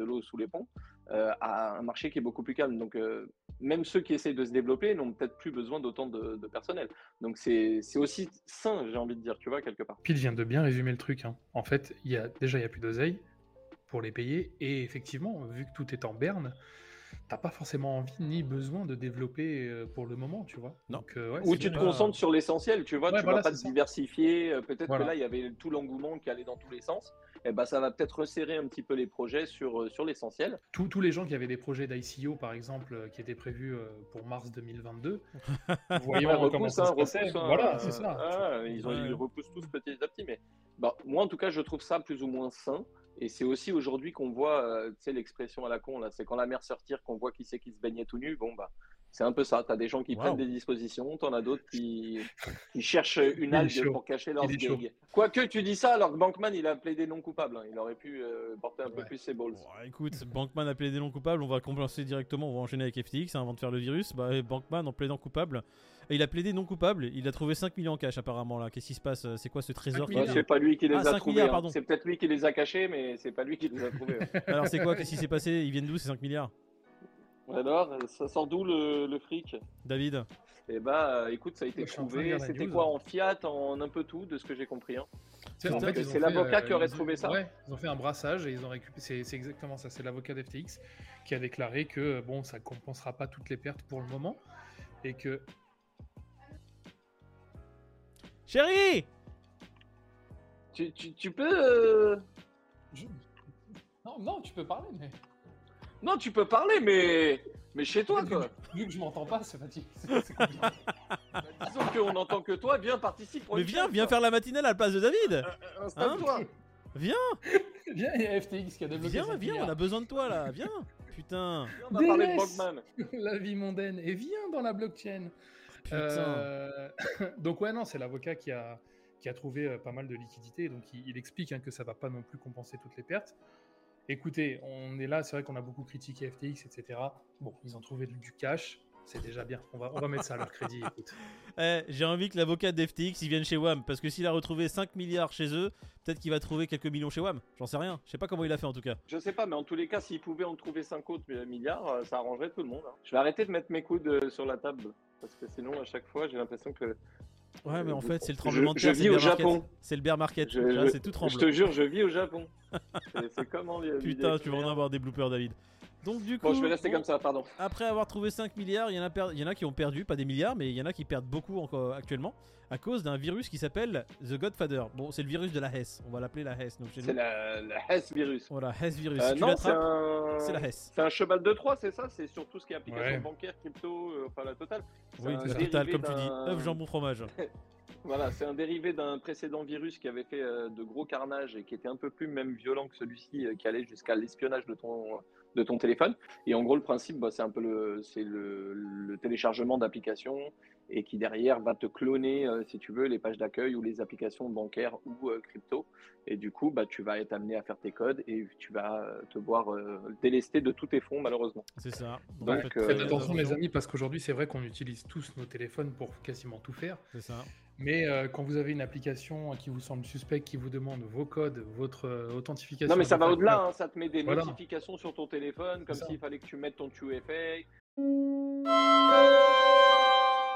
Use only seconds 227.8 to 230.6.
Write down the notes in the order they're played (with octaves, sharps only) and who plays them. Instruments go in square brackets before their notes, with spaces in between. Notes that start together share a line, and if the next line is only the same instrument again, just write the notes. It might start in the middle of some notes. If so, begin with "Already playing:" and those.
[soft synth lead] C#4
[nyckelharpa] E5 C6
[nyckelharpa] C5 G5 [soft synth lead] C#5
[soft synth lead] D6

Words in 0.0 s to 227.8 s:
l'eau sous les ponts, à un marché qui est beaucoup plus calme. Donc même ceux qui essaient de se développer n'ont peut-être plus besoin d'autant de, personnel. Donc c'est aussi sain, j'ai envie de dire, tu vois, quelque part. Pete vient de bien résumer le truc. Hein. En fait, déjà il n'y a plus d'oseille pour les payer et effectivement, vu que tout est en berne, t'as pas forcément envie ni besoin de développer euh, pour le moment, tu vois. Donc, euh, Ou tu te concentres sur l'essentiel, tu vois, tu vas pas te diversifier. Euh, peut-être que là, il y avait tout l'engouement qui allait dans tous les sens. Et eh ben, ça va peut-être resserrer un petit peu les projets sur, sur l'essentiel. Tous les gens qui avaient des projets d'ICO, par exemple, qui étaient prévus pour mars 2022, voyons ouais, comment ça se hein, voilà, c'est ça. Ah, ils, ont, ils repoussent tous petit à petit. Mais bah, moi, en tout cas, je trouve ça plus ou moins sain. Et c'est aussi aujourd'hui qu'on voit, euh, tu sais, l'expression à la con, là, c'est quand la mer se retire, qu'on voit qui c'est qui se baignait tout nu. Bon, bah, c'est un peu ça. Tu as des gens qui prennent des dispositions, tu en as d'autres qui, qui cherchent une algue pour cacher leur gag. Quoique tu dis ça, alors que Bankman, il a plaidé non coupable. Hein. Il aurait pu euh, porter un peu plus ses balls. écoute, Bankman a plaidé non coupable. On va compenser directement. On va enchaîner avec FTX hein, avant de faire le virus. Bah, Bankman, en plaidant coupable. Et il a plaidé non coupable. Il a trouvé 5 millions en cash, apparemment. là. Qu'est-ce qui se passe? C'est quoi ce trésor C'est pas lui qui les ah, a trouvés. Hein. C'est peut-être lui qui les a cachés, mais c'est pas lui qui les a trouvés. alors, c'est quoi? Qu'est-ce qui s'est passé? Ils viennent d'où ces 5 milliards? Alors, ça sort d'où le, fric David Eh bah, écoute, ça a été trouvé. C'était quoi En Fiat, en un peu tout, de ce que j'ai compris. Hein. C'est l'avocat qui aurait trouvé ça Ouais, ils ont fait un brassage et ils ont récupéré. C'est exactement ça. C'est l'avocat d'FTX qui a déclaré que bon, ça compensera pas toutes les pertes pour le moment et que. Chérie tu, tu, peux. Euh, non, non, tu peux parler, mais. Non, tu peux parler, mais mais chez toi, quoi. Vu que je m'entends pas, c'est fatigué. Bah, disons qu'on entend que toi, viens, participe. Mais viens, viens faire la matinale à la place de David Euh, euh, Installe-toi. Viens Viens, il y a FTX qui a débloqué. Viens, 5 viens, on a besoin de toi là, viens Putain Viens, on va parler de la vie mondaine et viens dans la blockchain. Putain Euh, donc ouais non c'est l'avocat qui a qui a trouvé euh, pas mal de liquidités donc il, il explique hein, que ça va pas non plus compenser toutes les pertes. Écoutez on est là c'est vrai qu'on a beaucoup critiqué FTX etc. Bon ils ont trouvé du cash c'est déjà bien on va on va mettre ça à leur crédit écoute. Eh, J'ai envie que l'avocat d'FTX il vienne chez WAM, parce que s'il a retrouvé 5 milliards chez eux, peut-être qu'il va trouver quelques millions chez WAM. J'en sais rien, je sais pas comment il a fait en tout cas. Je sais pas, mais en tous les cas, s'il pouvait en trouver 5 autres milliards, euh, ça arrangerait tout le monde. hein. Je vais arrêter de mettre mes coudes euh, sur la table. Parce que sinon, à chaque fois, j'ai l'impression que. Ouais, mais en je- fait, c'est le je- tremblement de je terre, c'est vis le au bear market. Japon. C'est le bear market, Je- je- c'est tout tremble. Je te jure, je vis au Japon. C'est- C'est comment. Putain, tu vas en avoir des bloopers, David. Donc, du coup, Bon, je vais rester comme ça, pardon. après avoir trouvé 5 milliards, il y, en a per- il y en a qui ont perdu, pas des milliards, mais il y en a qui perdent beaucoup encore actuellement, à cause d'un virus qui s'appelle The Godfather. Bon, c'est le virus de la Hesse, on va l'appeler la Hesse. Donc, chez C'est la, la Hess virus. Voilà, Hesse virus. Euh, si non, c'est un. la Hesse. C'est un cheval de Troie, c'est ça? C'est sur tout ce qui est application Ouais. bancaire, crypto, euh, enfin la totale. Oui, un c'est ça. total, dérivé comme tu dis. œuf, jambon, fromage. Voilà, c'est un dérivé d'un précédent virus qui avait fait euh, de gros carnage et qui était un peu plus même violent que celui-ci, euh, qui allait jusqu'à l'espionnage de ton, de ton téléphone. Et en gros, le principe, bah, c'est un peu le, c'est le, le téléchargement d'applications et qui derrière va te cloner, euh, si tu veux, les pages d'accueil ou les applications bancaires ou crypto. Et du coup, bah, tu vas être amené à faire tes codes et tu vas te voir euh, délesté de tous tes fonds, malheureusement. C'est ça. Donc, euh, faites attention les amis parce qu'aujourd'hui c'est vrai qu'on utilise tous nos téléphones pour quasiment tout faire. C'est ça. Mais euh, quand vous avez une application qui vous semble suspecte, qui vous demande vos codes, votre euh, authentification. Non, mais ça va au-delà, hein, ça te met des Voilà. notifications sur ton téléphone, comme s'il fallait que tu mettes ton 2FA